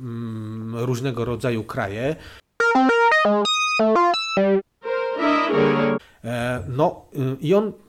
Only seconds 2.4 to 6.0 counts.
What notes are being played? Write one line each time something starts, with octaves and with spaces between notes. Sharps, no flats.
A#4
C4
A#4
D#5
G#3
D#6
A3
F4
E6
G3
A#4 C5
D4 E4 A#4 D#5 E5
D3 G3 A#3 G#4 A#4 C#5